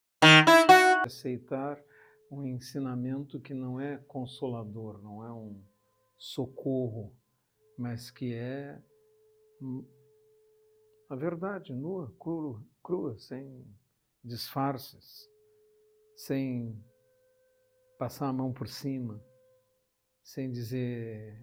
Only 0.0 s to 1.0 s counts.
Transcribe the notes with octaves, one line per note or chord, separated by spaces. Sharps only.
D#3
E4
F#4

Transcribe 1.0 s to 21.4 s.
aceitar um ensinamento que não é consolador, não é um socorro mas que é a verdade nua, crua, crua, sem disfarces, sem passar a mão por cima, sem dizer,